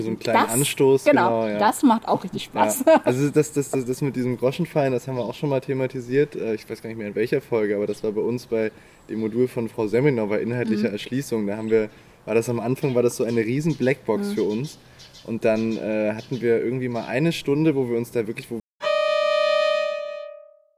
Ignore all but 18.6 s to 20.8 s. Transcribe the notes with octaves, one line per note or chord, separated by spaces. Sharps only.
D5 D#5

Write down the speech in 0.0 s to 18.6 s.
Ja, so einen kleinen das, Anstoß. Genau, genau ja. das macht auch richtig Spaß. Ja. Also das, das, das, das mit diesem Groschenfallen, das haben wir auch schon mal thematisiert. Äh, ich weiß gar nicht mehr in welcher Folge, aber das war bei uns bei dem Modul von Frau Seminor, bei inhaltlicher mhm. Erschließung. Da haben wir, war das am Anfang, war das so eine riesen Blackbox mhm. für uns und dann äh, hatten wir irgendwie mal eine Stunde, wo wir uns da wirklich, wo